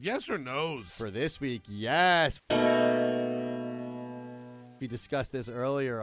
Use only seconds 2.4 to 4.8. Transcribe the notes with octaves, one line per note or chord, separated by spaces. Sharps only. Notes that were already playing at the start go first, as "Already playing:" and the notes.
B2 A3 A#3 D#4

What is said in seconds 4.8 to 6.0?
We discussed this earlier.